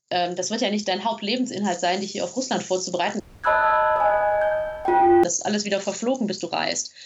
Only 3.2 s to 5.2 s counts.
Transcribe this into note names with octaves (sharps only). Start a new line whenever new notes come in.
D#5 A5 B5 E6 F#6 G#6
D#5 G#5
G6
F4 G5